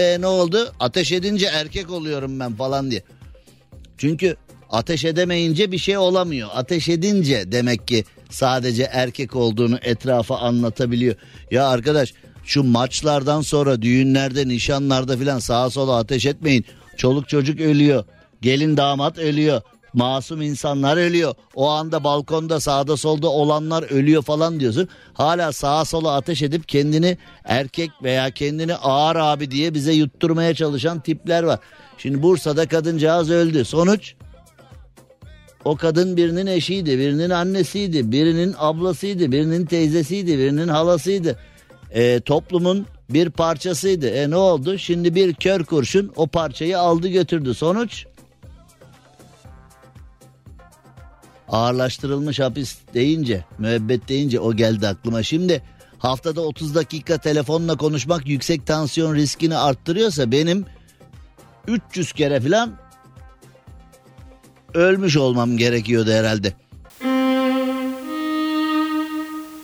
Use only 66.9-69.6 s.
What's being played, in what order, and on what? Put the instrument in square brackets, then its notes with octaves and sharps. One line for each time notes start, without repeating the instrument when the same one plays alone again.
[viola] C4
D#4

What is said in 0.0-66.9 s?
E ne oldu ateş edince erkek oluyorum ben falan diye. Çünkü ateş edemeyince bir şey olamıyor. Ateş edince demek ki sadece erkek olduğunu etrafa anlatabiliyor. Ya arkadaş şu maçlardan sonra düğünlerde nişanlarda filan sağa sola ateş etmeyin. Çoluk çocuk ölüyor. Gelin damat ölüyor. Masum insanlar ölüyor. O anda balkonda sağda solda olanlar ölüyor falan diyorsun. Hala sağa sola ateş edip kendini erkek veya kendini ağır abi diye bize yutturmaya çalışan tipler var. Şimdi Bursa'da kadıncağız öldü. Sonuç o kadın birinin eşiydi, birinin annesiydi, birinin ablasıydı, birinin teyzesiydi, birinin halasıydı. E, toplumun bir parçasıydı. E ne oldu? Şimdi bir kör kurşun o parçayı aldı götürdü. Sonuç ağırlaştırılmış hapis deyince, müebbet deyince o geldi aklıma. Şimdi haftada 30 dakika telefonla konuşmak yüksek tansiyon riskini arttırıyorsa benim 300 kere falan ölmüş olmam gerekiyordu herhalde.